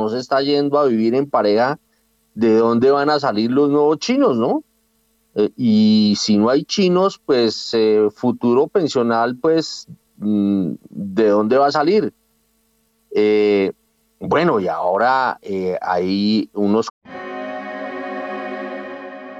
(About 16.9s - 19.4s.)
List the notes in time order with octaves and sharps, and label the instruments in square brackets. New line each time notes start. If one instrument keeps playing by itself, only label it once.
[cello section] G#3 C4 C#4 F#4 D#5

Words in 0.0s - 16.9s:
no se está yendo a vivir en pareja, de dónde van a salir los nuevos chinos, ¿no? Eh, y si no hay chinos, pues eh, futuro pensional, pues, mm, ¿de dónde va a salir? Eh, bueno, y ahora hay unos